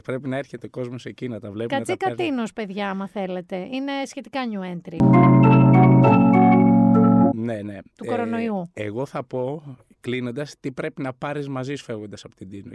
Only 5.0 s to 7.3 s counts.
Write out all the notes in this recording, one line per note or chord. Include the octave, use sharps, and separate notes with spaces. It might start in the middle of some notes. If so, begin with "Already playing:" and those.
Already playing: C3 F#3 A3 C4 D#4
F4 F5
A4 A5
F#4 F#5
A#2 F#3 A#3 C#4 A4 A5
F#4 F#5
A4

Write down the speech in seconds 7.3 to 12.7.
Ναι, ναι. Του κορονοϊού. Εγώ θα πω, κλείνοντας, τι πρέπει να πάρεις μαζί σου φεύγοντας από την Τίνο.